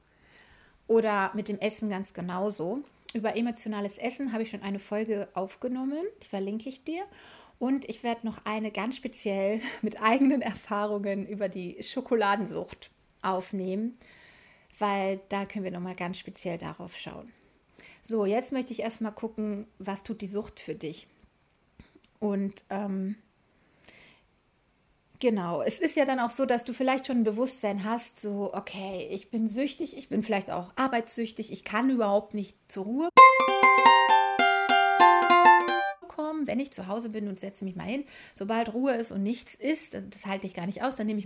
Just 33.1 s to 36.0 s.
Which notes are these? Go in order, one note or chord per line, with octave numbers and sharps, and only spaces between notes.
C5 C6
D6
G4
C6
C5
A#5
G4 A5
G4 F5
G4 F5
F4 A5
F5
F4
A5
D5
G5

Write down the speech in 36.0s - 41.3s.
kommen, wenn ich zu Hause bin und setze mich mal hin. Sobald Ruhe ist und nichts ist, das halte ich gar nicht aus, dann nehme ich